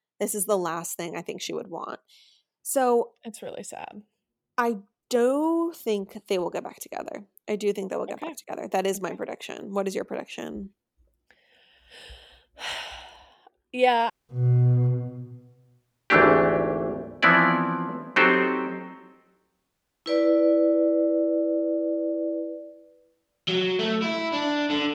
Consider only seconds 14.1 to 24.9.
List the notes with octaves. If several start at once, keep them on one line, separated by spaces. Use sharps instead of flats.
B2
G#1 D2 E3 A3 D4 G4
E3 F3 B3 C4 E4 D5
F#3 C4 D#4 G4 A4 C5
E4 B4 D5
F#3
A3
E4
D4
D3